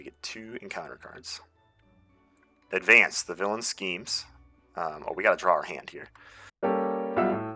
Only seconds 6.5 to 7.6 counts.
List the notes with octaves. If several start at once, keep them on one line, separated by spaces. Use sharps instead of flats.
G3 A#3 C#4 G4 A4
B1 G3 F4 E5 F#5 E6
A2